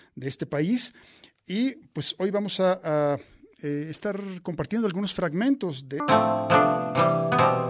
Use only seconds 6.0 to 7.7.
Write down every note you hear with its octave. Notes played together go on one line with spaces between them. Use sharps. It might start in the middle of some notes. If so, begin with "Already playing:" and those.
Already playing: D4
A2 F3 A3 C4
C3 F3 A3 B3 D4
C3 E3 G3
B3
B2 G3 C4